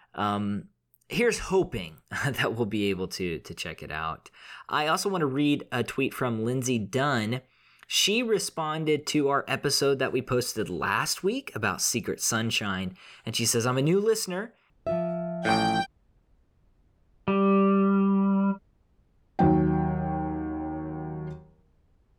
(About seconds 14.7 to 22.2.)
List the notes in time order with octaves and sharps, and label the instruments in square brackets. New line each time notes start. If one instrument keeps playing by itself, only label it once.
[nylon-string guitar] F3 F4 E5
[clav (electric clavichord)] A1 A2 [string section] G5
[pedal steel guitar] G3
[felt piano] D#2 F#3 G5